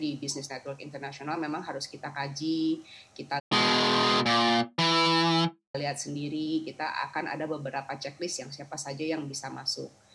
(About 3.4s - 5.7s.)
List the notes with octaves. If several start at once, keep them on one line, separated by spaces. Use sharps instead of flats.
B2 G#3
A#2
E3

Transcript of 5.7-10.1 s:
lihat sendiri, kita akan ada beberapa checklist yang siapa saja yang bisa masuk.